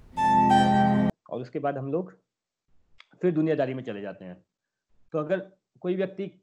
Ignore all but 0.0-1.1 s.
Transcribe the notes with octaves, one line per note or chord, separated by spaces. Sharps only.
F2 C3 F3 G#3 A5
G5